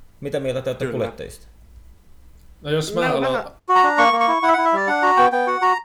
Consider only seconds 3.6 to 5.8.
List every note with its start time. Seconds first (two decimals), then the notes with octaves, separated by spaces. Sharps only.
3.69 F#4
3.76 A#5
3.83 D4
3.98 A#3 C#6
4.13 A#3
4.20 C#6
4.28 E4
4.42 E4 F#5
4.48 E5
4.53 E4 F#5
4.65 E5
4.73 G3 D5
4.87 D4 F#5
5.02 F#4 A#5
5.17 B3 G5
5.32 B3 G5
5.47 F#4 F#5
5.62 F#4 A#5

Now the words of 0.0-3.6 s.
Mitä mieltä te olette kuljettajista? No jos mä, mä alo- vähän...